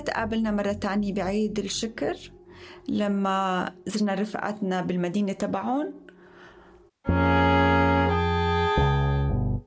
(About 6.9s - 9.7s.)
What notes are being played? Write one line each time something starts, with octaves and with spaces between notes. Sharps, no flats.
F2 A#3 C#4 G#4
G#4 G5 A5
C#2 C#3
G1 B2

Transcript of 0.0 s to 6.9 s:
تقابلنا مرة تانية بعيد الشكر لما زرنا رفقاتنا بالمدينة تبعهم